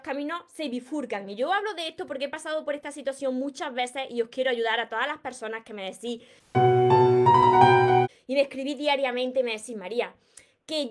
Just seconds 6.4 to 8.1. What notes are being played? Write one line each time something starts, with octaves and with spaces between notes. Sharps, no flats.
B2 F#5
B2 A5
B2 A#5
B5
A#5
F#5
B2 G5
F#5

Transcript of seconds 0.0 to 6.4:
caminos se bifurcan y yo hablo de esto porque he pasado por esta situación muchas veces y os quiero ayudar a todas las personas que me decís